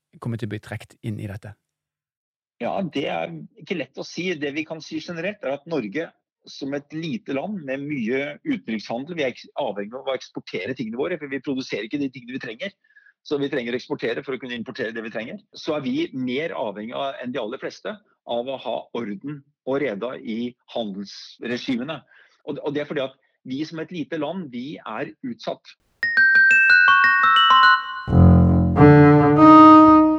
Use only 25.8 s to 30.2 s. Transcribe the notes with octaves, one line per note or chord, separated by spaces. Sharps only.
A#6
G6
G6
E7
F#6
C#6
A#6
E6
F#7
C6
F#6
F1
D3
D#4